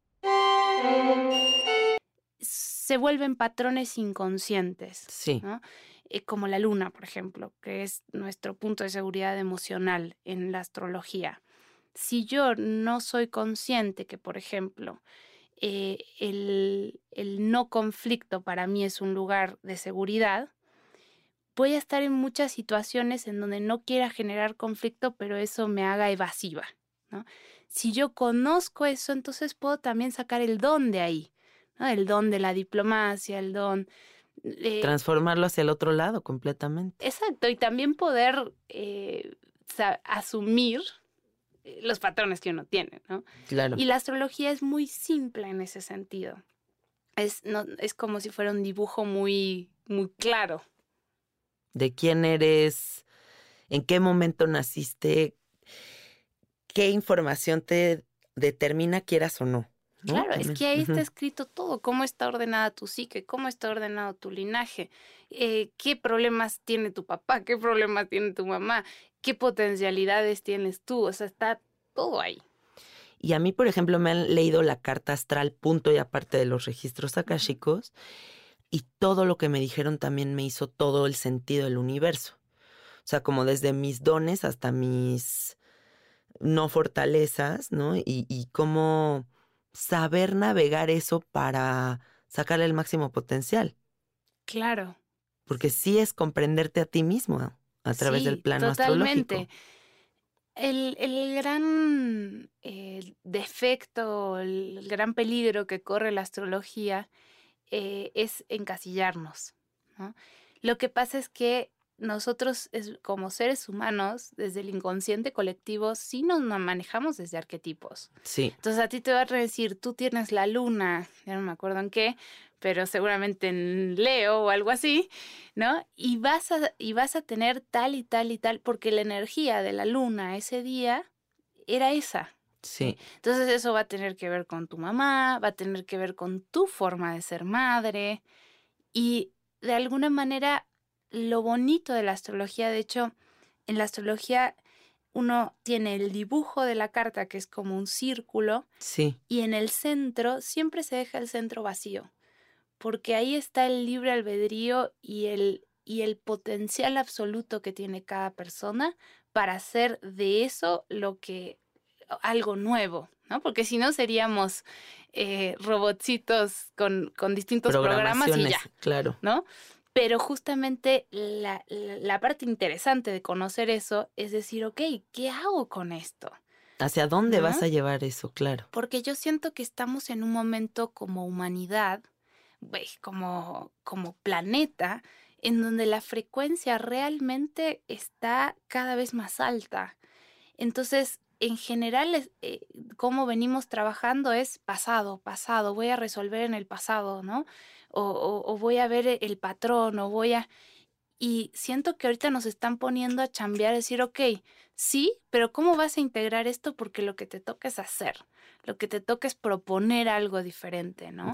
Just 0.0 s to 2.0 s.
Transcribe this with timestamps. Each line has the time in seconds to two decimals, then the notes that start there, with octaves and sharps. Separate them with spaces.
0.25 G4 C6
0.80 B3 C4
1.31 F7
1.66 A4 F#5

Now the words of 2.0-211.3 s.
se vuelven patrones inconscientes. Sí. ¿no? Eh, como la luna, por ejemplo, que es nuestro punto de seguridad emocional en la astrología. Si yo no soy consciente que, por ejemplo, eh, el, el no conflicto para mí es un lugar de seguridad, voy a estar en muchas situaciones en donde no quiera generar conflicto, pero eso me haga evasiva. ¿no? Si yo conozco eso, entonces puedo también sacar el don de ahí, ¿no? el don de la diplomacia, el don... eh, Transformarlo hacia el otro lado completamente. Exacto, y también poder eh, asumir los patrones que uno tiene, ¿no? Claro. Y la astrología es muy simple en ese sentido. Es, no, es como si fuera un dibujo muy, muy claro. de quién eres, en qué momento naciste, qué información te determina quieras o no. ¿No? Claro, es que ahí está escrito todo, cómo está ordenada tu psique, cómo está ordenado tu linaje, eh, qué problemas tiene tu papá, qué problemas tiene tu mamá, qué potencialidades tienes tú, o sea, está todo ahí. Y a mí, por ejemplo, me han leído la carta astral, punto y aparte de los registros akáshicos, y todo lo que me dijeron también me hizo todo el sentido del universo. O sea, como desde mis dones hasta mis no fortalezas, ¿no? Y, y cómo saber navegar eso para sacarle el máximo potencial. Claro. Porque sí es comprenderte a ti mismo a través Sí, del plano totalmente. astrológico. El, el gran eh, defecto, el gran peligro que corre la astrología eh, es encasillarnos. ¿no? Lo que pasa es que nosotros es- como seres humanos, desde el inconsciente colectivo, sí nos manejamos desde arquetipos. Sí, Entonces a ti te van a decir, tú tienes la luna, ya no me acuerdo en qué, pero seguramente en Leo o algo así, ¿no? Y vas a, y vas a tener tal y tal y tal, porque la energía de la luna ese día era esa. sí, Entonces eso va a tener que ver con tu mamá, va a tener que ver con tu forma de ser madre y de alguna manera lo bonito de la astrología, de hecho, en la astrología uno tiene el dibujo de la carta que es como un círculo sí, y en el centro siempre se deja el centro vacío, porque ahí está el libre albedrío y el, y el potencial absoluto que tiene cada persona para hacer de eso lo que algo nuevo, ¿no? Porque si no seríamos eh, robotcitos con, con distintos programas y ya, claro. ¿no? Pero justamente la, la- la parte interesante de conocer eso es decir, ok, ¿qué hago con esto? ¿Hacia dónde ¿No? vas a llevar eso? Claro. Porque yo siento que estamos en un momento como humanidad, como, como planeta, en donde la frecuencia realmente está cada vez más alta. Entonces, en general, eh, cómo venimos trabajando es pasado, pasado, voy a resolver en el pasado, ¿no? O, o- o voy a ver el patrón, o voy a... Y siento que ahorita nos están poniendo a chambear, decir, ok, sí, pero ¿cómo vas a integrar esto? Porque lo que te toca es hacer, lo que te toca es proponer algo diferente, ¿no?